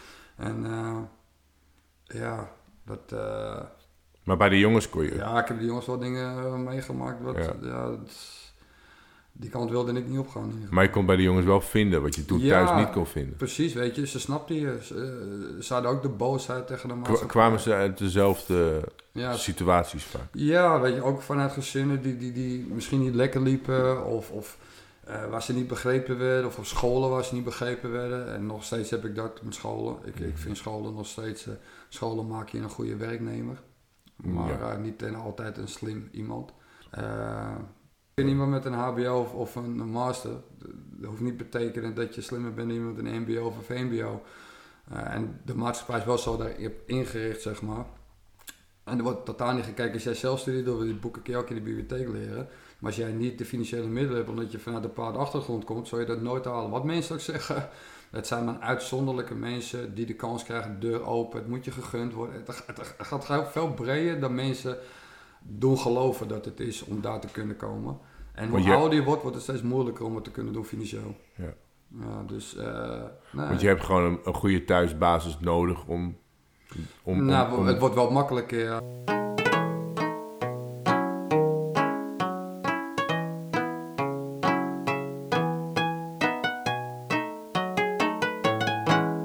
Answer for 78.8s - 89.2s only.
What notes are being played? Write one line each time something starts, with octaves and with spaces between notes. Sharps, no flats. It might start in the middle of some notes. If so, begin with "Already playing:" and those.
Already playing: B2
G#3 D#4
A4
B4
E3 C#5
A3 D#4
B2
F#3 C#4 E4
D#3
G#3 C#4 E4
F#3
C#4 E4
C#5
E3 D#5
B3 E4
C#3
F#3 C#4 E4
C#3 E5
E3 B3 G#5
E3 G#5
B3 D#4 E5
F#5
B2 G#5
A3 D#4 E5
F#3 D#5
G#4
A3 D#4 A4
B4
A2 C#5
F#5
G#5
E3 G#3 C#4 E4 F#5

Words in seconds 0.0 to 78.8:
En uh, ja, dat... Uh, maar bij de jongens kon je? Ja, ik heb de jongens wel dingen meegemaakt. Wat, ja. ja dat, die kant wilde ik niet opgaan. Maar je kon bij de jongens wel vinden wat je toen ja, thuis niet kon vinden. Precies, weet je. Ze snapten je. Ze, ze hadden ook de boosheid tegen de maatschappij. Kwamen ze uit dezelfde ja. situaties vaak? Ja, weet je. Ook vanuit gezinnen die, die, die misschien niet lekker liepen. Of, of uh, waar ze niet begrepen werden. Of op scholen waar ze niet begrepen werden. En nog steeds heb ik dat met scholen. Ik, ik vind scholen nog steeds... Uh, scholen maak je een goede werknemer. Maar ja. uh, niet en altijd een slim iemand. Iemand met een HBO of, een, een, master. Dat hoeft niet betekenen dat je slimmer bent dan iemand met een MBO of een VMBO. Uh, en de maatschappij is wel zo daarop ingericht, zeg maar. En er wordt totaal niet gekeken als jij zelf studeert, door die boeken kun je ook in de bibliotheek leren. Maar als jij niet de financiële middelen hebt, omdat je vanuit een bepaalde achtergrond komt, zou je dat nooit halen. Wat mensen ook zeggen, het zijn maar uitzonderlijke mensen die de kans krijgen, de deur open, het moet je gegund worden. Het, het, het gaat veel breder dan mensen doen geloven dat het is om daar te kunnen komen. En hoe je, ouder je wordt, wordt het steeds moeilijker om het te kunnen doen financieel. Ja. ja dus, uh, nee. Want je hebt gewoon een, een, goede thuisbasis nodig om... om nou, om, om, het wordt wel makkelijker, ja.